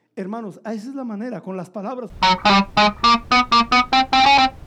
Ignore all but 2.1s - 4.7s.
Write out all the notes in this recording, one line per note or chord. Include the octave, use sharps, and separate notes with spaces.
F#3
G#3
G3
G#3
A#3
B3
A#3
B3
C4
C4
C#4
C4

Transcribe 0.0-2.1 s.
Hermanos, esa es la manera, con las palabras